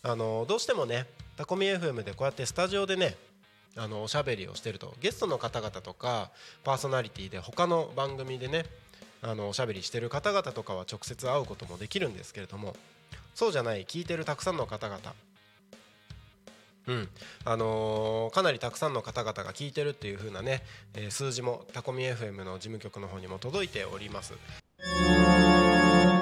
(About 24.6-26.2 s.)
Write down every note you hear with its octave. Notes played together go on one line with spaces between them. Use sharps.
D2 F3 F#3 C#5 G#6 A6